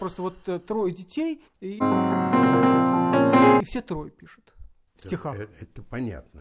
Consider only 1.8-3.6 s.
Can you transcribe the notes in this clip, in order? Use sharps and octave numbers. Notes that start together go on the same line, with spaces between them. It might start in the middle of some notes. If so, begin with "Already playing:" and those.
Already playing: G#2 C4
F#3
F#3
A#2 C4
C4
A#2 A#3
C4
F3
F3
A#2 C#4
A#2 C4
G#4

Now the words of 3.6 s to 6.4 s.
и все трое пишут в стихах. Это, это понятно,